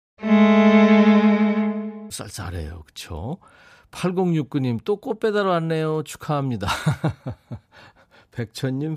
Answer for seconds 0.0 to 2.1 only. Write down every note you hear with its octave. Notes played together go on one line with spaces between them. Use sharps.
G#3 A3